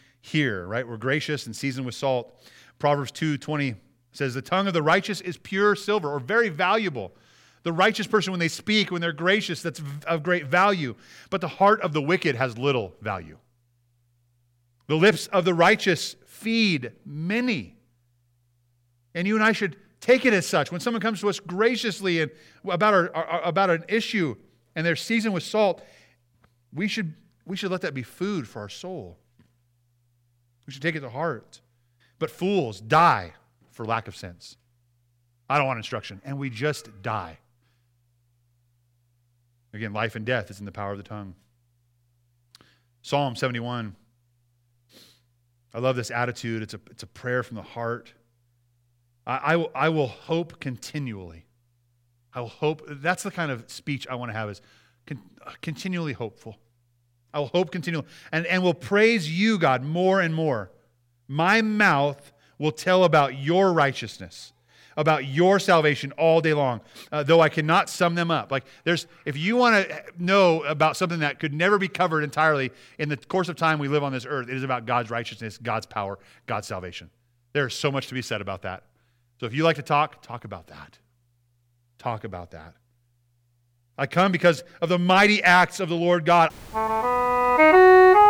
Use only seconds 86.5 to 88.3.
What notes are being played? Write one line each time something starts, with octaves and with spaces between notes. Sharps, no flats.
A3
A3
B3
D#4
F#4
G#4